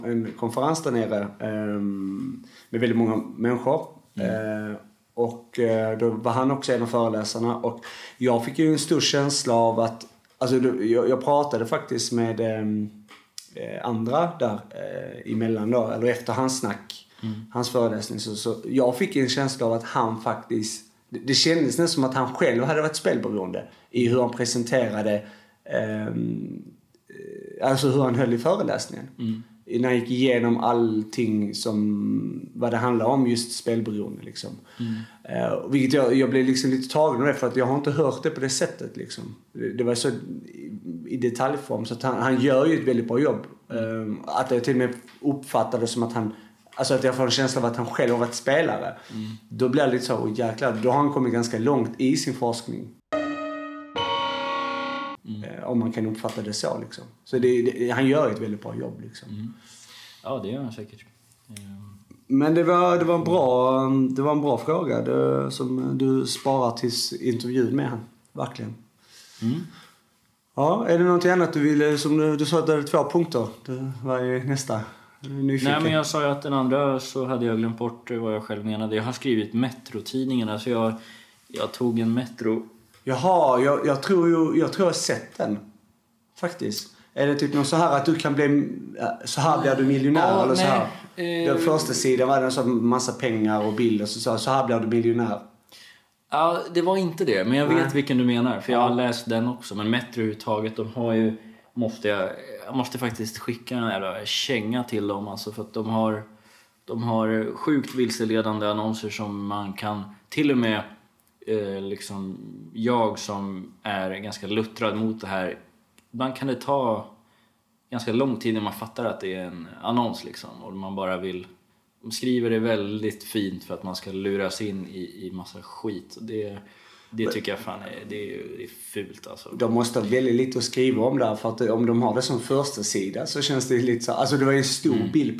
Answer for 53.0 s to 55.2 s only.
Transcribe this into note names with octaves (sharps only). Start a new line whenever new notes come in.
D4 D#5
D4 A#4 C#5 F#7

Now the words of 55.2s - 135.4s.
Mm. Uh, om man kan uppfatta det så liksom. Så det, det, han gör ett väldigt bra jobb liksom. Mm. Ja, det gör han säkert. Men det var, det var en bra, det var en bra fråga det, som du sparar tills intervjun med han. Verkligen. Mm. Ja, är det någonting annat du ville, som du, du sa att du hade två punkter. Det var ju nästa. Nyfiken. Nej men jag sa ju att den andra så hade jag glömt bort vad jag själv menade. Jag har skrivit Metro-tidningen. Alltså jag, jag tog en Metro... Jaha, jag, jag, tror ju, jag tror jag har sett den. Faktiskt. Är det typ något så här att du kan bli... Så här blir du miljonär ja, eller så här? Den eh, första sidan var det en sån massa pengar och bilder så sa så här blir du miljonär. Ja, det var inte det. Men jag vet Nej. vilken du menar. För jag har läst den också. Men Metro överhuvudtaget, de har ju... Måste jag, jag måste faktiskt skicka en jävla känga till dem alltså. För att de har... De har sjukt vilseledande annonser som man kan... Till och med eh, liksom jag som är ganska luttrad mot det här. Ibland kan det ta ganska lång tid när man fattar att det är en annons liksom och man bara vill de skriver det väldigt fint för att man ska luras in i, i massa skit. Det, Det tycker jag fan är, det är, det är fult alltså. De måste ha väldigt lite att skriva om där för att om de har det som första sida så känns det lite så Alltså det var ju en stor bild